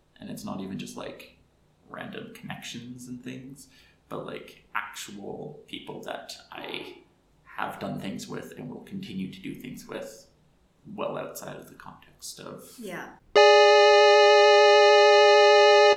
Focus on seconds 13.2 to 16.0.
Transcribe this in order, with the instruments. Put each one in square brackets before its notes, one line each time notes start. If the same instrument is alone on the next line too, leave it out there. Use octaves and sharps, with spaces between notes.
[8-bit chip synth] G#4 D5 G#5